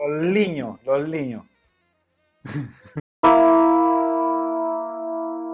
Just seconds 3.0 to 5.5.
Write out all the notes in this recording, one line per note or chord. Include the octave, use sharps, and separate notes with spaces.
A#3 E4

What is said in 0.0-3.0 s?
Los niños, los niños.